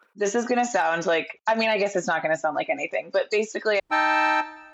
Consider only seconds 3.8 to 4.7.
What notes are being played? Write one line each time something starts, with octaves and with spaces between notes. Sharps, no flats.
D#4 G5 A5 E6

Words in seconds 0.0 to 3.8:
this is going to sound like, I mean, I guess it's not going to sound like anything, but basically,